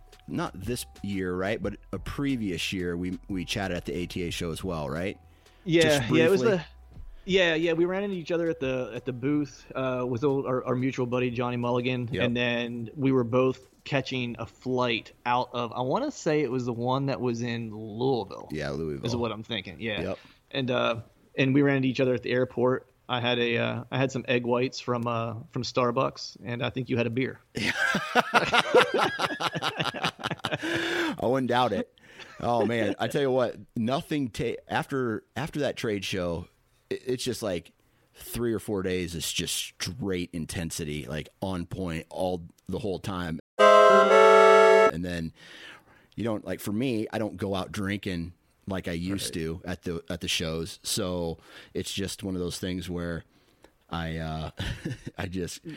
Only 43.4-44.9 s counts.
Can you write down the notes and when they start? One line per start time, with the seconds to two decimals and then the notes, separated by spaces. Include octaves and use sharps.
43.59 G#3 C5 E5
43.90 G3
44.10 A4 C#5 E5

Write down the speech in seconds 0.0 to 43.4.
not this year, right? But a previous year, we we chatted at the ATA show as well, right? Yeah, yeah. It was the yeah, yeah, we ran into each other at the at the booth uh, with old, our, our, mutual buddy Johnny Mulligan, yep. and then we were both catching a flight out of. I want to say it was the one that was in Louisville. Yeah, Louisville is what I'm thinking. Yeah, yep. and uh, and we ran into each other at the airport. I had a uh, I had some egg whites from uh, from Starbucks, and I think you had a beer. I wouldn't doubt it. Oh man, I tell you what, nothing ta- after after that trade show it's just like three or four days is just straight intensity, like on point all the whole time.